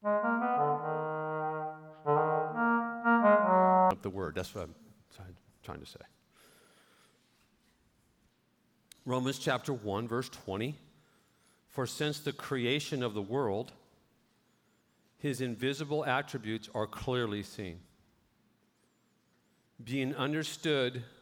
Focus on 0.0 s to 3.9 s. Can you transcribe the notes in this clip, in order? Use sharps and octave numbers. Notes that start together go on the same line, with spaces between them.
G#3
A#3
B3
D3
D#3
D3
D#3
A#3
A#3
G#3
F#3